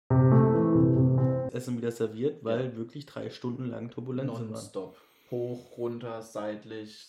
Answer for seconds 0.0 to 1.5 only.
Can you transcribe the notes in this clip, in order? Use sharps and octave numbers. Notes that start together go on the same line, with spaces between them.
C3
A3
E3
C3
C3
C4